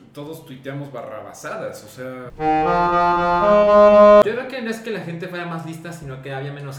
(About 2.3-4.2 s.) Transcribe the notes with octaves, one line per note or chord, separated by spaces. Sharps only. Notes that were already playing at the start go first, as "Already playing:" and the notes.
D#3
F3
F3
F3
G#3
G#3
G#3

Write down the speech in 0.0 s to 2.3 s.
todos tuiteamos barrabasadas, o sea...